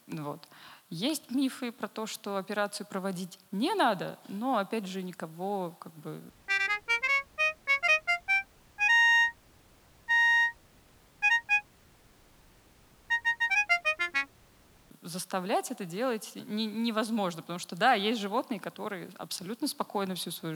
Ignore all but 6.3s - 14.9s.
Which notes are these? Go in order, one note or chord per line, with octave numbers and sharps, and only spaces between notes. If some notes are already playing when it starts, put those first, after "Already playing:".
G4
G4
G#4
A#4
C5
C#5
D#5
C#5
F5
D#5
F5
G5
G#5
A#5
A#5
G#5
A#5
G#5
A#5
A#5
A#5
G5
G#5
F5
D#5
F4
C#4